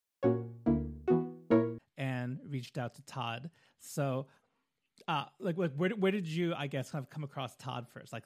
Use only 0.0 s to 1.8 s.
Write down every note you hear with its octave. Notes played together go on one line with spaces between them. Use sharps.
A#2 A#3 C#4 F#4 C#5
D2 D3 A#3 E4
E3 B3 F#4
A#2 A#3 E4 A#4 C#5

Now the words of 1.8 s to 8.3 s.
and reached out to Todd. So uh like where where did you i guess kind of come across todd first like